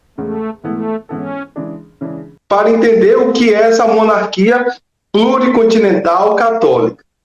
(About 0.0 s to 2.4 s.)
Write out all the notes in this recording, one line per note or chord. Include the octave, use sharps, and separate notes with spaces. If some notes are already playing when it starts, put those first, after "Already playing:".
E2 C#3 G#3 A3
G#2 E3 A3 B3 E4 A4
G#2 E3 B3 C#4 E4 A4
C#3 E3 G#3 D4 G#4
C#3 E3 G#3 D4 G#4